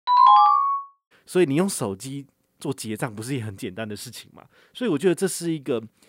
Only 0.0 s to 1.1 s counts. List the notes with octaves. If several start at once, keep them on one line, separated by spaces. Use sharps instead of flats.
B5
C6
G#5
D6
C#6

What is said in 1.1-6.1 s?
所以你用手机做结账不是也很简单的事情吗？所以我觉得这是一个